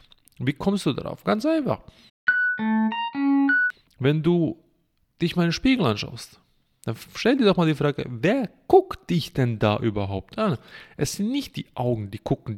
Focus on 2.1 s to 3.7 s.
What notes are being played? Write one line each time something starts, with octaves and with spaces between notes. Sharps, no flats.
F#6
A3
A#5
C#4
F#6